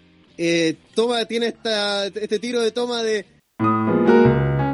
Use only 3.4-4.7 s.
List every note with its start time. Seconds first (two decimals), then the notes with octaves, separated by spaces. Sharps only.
3.60 A2 D#6
3.87 F3 G#3 A#3 B3
4.05 G#3 A#3 F#4 A#4
4.25 C#2
4.59 C#4